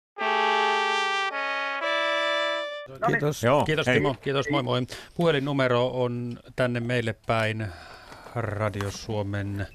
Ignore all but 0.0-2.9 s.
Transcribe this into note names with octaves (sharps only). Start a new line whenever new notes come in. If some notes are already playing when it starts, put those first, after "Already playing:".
A3 G4 G#4
C#4 D#5
E4 D5